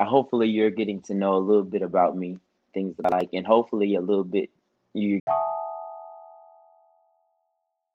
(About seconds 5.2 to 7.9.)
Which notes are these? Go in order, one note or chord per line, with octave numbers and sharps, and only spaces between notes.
E5 F#5 G#5 A5 C#6 D#6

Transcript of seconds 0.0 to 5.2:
hopefully, you're getting to know a little bit about me, things that I like, and hopefully, a little bit you're